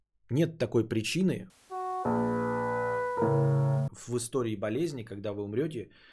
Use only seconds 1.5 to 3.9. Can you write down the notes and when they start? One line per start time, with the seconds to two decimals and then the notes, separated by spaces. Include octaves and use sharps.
1.71 F#4
2.05 A#1 B4
3.17 A2 C#3 A#4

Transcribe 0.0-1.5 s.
Нет такой причины